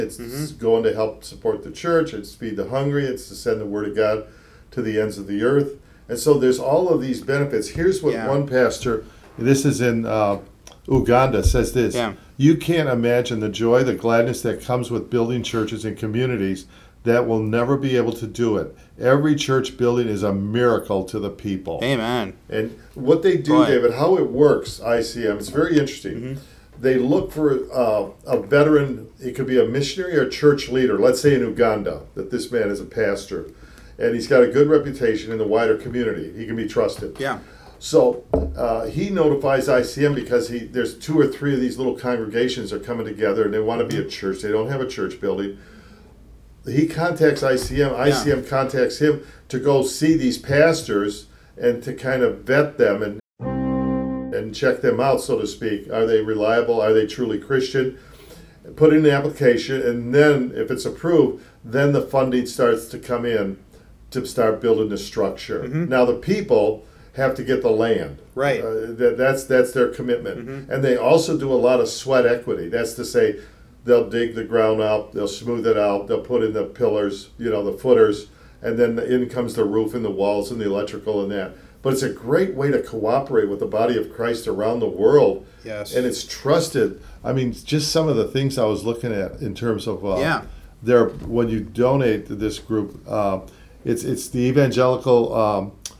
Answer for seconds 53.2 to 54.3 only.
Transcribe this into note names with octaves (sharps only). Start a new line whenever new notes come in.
C2 C4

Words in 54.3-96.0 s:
and check them out, so to speak. Are they reliable? Are they truly Christian? Put in the application, and then if it's approved, then the funding starts to come in to start building the structure. Now the people have to get the land. Right. Uh, that, that's that's their commitment, and they also do a lot of sweat equity. That's to say, they'll dig the ground out, they'll smooth it out, they'll put in the pillars, you know, the footers, and then in comes the roof and the walls and the electrical and that. But it's a great way to cooperate with the body of Christ around the world. Yes. And it's trusted. I mean, just some of the things I was looking at in terms of uh, Yeah. there when you donate to this group, uh, it's it's the Evangelical um,